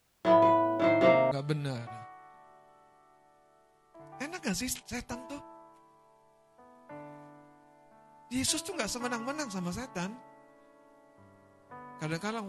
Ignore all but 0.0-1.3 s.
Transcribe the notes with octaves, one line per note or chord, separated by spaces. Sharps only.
A2 B3 B4
B4
A2 D#3 C5
C3 A#3 C5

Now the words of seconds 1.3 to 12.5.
gak benar. Enak gak sih setan tuh? Yesus tuh gak semenang-menang sama setan. Kadang-kadang